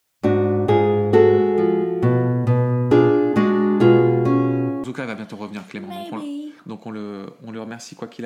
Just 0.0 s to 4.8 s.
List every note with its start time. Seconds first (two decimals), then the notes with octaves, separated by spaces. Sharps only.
0.23 G#2 D4 F#4
0.68 G#2 F4 G#4
1.13 G#3 F#4 A4
1.58 F3
2.02 B2
2.47 B2
2.91 D4 F4 G#4
3.36 G#3 D4 F#4
3.80 B2 F4 G#4
4.25 C#4